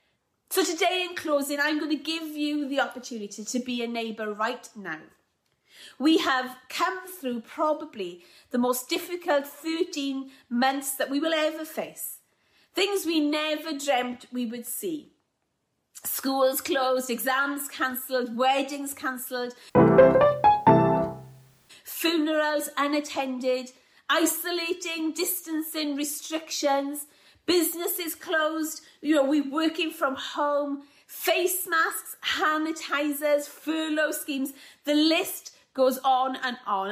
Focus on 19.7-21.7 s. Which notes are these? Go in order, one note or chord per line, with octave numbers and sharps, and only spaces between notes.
C2 C3 E3 A3 B4
C5
C5
D5
G#5
C2 C3 E3 A3 A5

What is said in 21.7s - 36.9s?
funerals unattended, isolating, distancing restrictions, businesses closed, you know, we're working from home, face masks, sanitizers, furlough schemes. The list goes on and on.